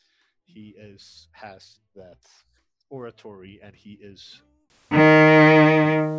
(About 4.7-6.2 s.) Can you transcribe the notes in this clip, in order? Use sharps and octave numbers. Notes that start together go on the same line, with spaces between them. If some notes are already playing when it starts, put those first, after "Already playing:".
D#3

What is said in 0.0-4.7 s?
he is has that oratory and he is